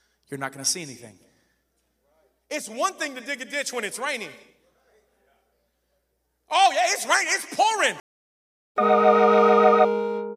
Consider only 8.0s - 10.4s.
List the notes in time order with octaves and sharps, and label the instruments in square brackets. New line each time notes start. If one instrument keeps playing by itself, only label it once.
[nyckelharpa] G#3 A#4 [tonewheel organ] D#5 F#5 D#6